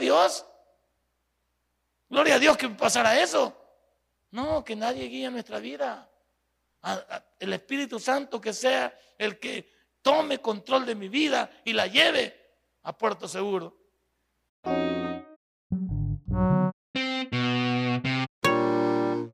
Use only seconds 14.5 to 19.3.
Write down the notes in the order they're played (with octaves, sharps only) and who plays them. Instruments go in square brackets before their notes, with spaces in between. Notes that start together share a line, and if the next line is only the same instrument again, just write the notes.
[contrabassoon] F2 [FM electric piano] C#4 F#4 [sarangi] D#4
[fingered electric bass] F#3 G3
G#1 D3
[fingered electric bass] A#1 G2 [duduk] F#3
[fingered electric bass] D3 D#3 B3
[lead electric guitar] C4
B2
C3
[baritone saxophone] A#2 [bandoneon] G3 [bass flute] D4 [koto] C#5